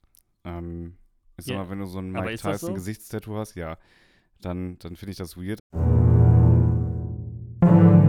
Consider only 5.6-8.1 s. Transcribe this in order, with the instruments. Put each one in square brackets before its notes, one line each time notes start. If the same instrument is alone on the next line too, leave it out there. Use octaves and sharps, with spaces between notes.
[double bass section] A#1 E2 G#2
[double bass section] G#2 D3 E3 [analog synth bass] F3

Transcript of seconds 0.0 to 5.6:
Ähm, ist Ja, immer, wenn du so ein Mike Tyson so? Gesichtstattoo hast, ja, dann, dann finde ich das weird.